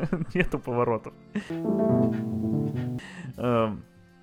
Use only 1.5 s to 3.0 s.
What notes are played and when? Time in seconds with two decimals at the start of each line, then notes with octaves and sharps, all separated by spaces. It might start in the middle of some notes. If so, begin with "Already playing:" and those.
Already playing: E3
1.65 A3
1.68 G3
1.79 A3
1.89 B2
2.00 A2
2.32 A2
2.43 A2
2.53 D3
2.74 B2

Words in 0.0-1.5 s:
Нету поворотов.